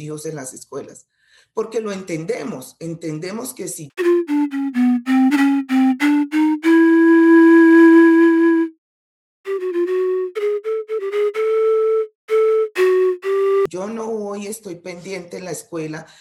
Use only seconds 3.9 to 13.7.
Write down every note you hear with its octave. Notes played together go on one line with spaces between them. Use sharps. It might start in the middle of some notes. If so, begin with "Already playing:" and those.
F#4
F4
D4
C#4
B3
C4
D4
C#4
C4
D4
D#4
E4
G4
F#4
F4
F#4
A4
G#4
A4
A4
G4
G#4
A4
A4
F#4
G4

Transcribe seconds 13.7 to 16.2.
yo no voy, estoy pendiente en la escuela